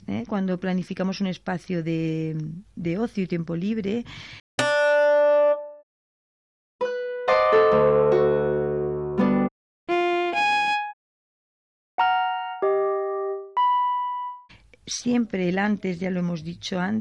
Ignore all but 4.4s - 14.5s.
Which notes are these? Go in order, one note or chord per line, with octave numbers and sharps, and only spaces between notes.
D4
B4 F#6
C5 D#5 F#5 A5 C6 D6
A4
D2
F#4
G3 B3 D4
F4
G#5
F#5 A#5 F6
G4 D#5
B5